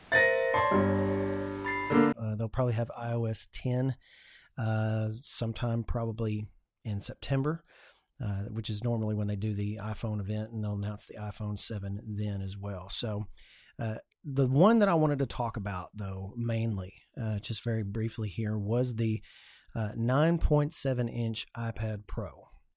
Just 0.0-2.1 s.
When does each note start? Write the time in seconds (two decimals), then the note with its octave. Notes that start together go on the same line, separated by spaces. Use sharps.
0.12 A#4 C5 E5 A6 A#6
0.54 C#5 D5 A5 C6
0.71 G1 G2
1.65 B5 A6 C7
1.90 D3 A#3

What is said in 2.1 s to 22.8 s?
Uh, they'll probably have iOS 10 uh, sometime probably in September, uh, which is normally when they do the iPhone event, and they'll announce the iPhone 7 then as well. So. Uh, the one that I wanted to talk about, though, mainly, uh, just very briefly here, was the 9.7 inch iPad Pro.